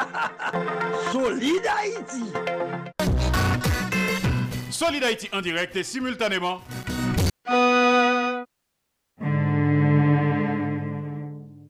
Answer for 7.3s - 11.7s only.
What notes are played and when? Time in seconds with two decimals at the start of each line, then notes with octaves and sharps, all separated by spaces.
7.48 B3 B4 F#5 D#6
9.21 G#2 D3